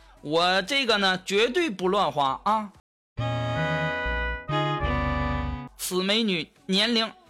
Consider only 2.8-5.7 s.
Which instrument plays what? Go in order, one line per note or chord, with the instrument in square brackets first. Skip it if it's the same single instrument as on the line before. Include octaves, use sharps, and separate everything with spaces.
[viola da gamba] E2 C#4 D#5 [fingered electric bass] A#2
[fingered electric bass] D#3 E3 [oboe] B4
[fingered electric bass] A#1
[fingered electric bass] D3 [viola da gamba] D#4 F4 G#4 [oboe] D#5
[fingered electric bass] F1 C2 F2 [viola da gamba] C#3 B3 [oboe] D5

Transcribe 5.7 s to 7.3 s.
此美女年龄